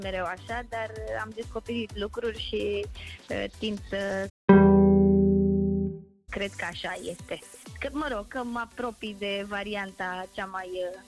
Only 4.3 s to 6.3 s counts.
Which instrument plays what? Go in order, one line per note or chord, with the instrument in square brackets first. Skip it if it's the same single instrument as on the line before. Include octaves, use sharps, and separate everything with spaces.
[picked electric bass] E2 G3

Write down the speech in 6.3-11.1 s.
cred că așa este. Că, mă rog, că mă apropii de varianta cea mai uh,